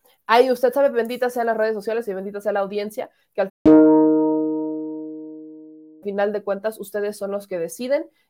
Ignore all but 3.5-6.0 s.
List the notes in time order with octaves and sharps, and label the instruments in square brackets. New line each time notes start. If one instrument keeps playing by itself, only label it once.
[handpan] D#4 A#4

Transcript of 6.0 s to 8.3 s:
final de cuentas ustedes son los que deciden